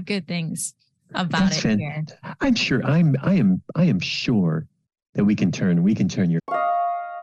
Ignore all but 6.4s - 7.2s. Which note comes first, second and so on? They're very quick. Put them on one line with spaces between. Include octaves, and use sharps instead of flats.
C#6 F5 D#5